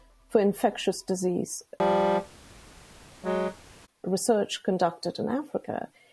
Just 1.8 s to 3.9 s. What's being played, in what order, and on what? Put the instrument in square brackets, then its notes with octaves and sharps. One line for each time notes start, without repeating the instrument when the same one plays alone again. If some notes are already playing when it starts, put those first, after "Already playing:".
Already playing: [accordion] F3 G3
F#3 G#3